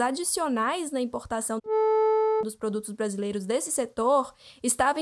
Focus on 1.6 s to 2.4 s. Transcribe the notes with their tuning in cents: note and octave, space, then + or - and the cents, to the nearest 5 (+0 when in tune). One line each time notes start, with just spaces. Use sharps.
A4 -15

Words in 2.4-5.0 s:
dos produtos brasileiros desse setor, estava